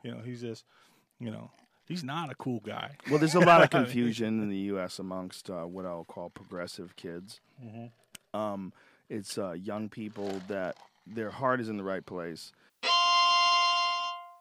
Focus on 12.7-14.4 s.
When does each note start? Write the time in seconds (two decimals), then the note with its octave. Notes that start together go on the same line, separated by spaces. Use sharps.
12.83 F5 C6